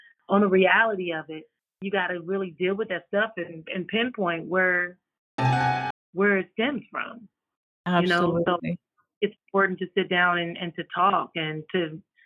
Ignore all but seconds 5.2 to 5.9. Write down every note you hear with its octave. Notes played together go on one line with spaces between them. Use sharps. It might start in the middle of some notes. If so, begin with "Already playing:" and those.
C3 A5
G#5
F#5
G#5